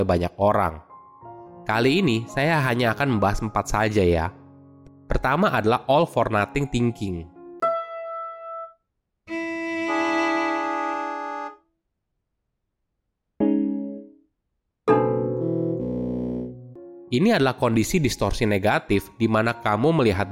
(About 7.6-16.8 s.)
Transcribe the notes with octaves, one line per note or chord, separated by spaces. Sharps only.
E5
E4
D4 G#4
G#3 C#4 D#4
F#1 B2 C4 D4 D#4 A4
E3
B1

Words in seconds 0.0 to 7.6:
banyak orang. Kali ini saya hanya akan membahas empat saja ya. Pertama adalah all for nothing thinking.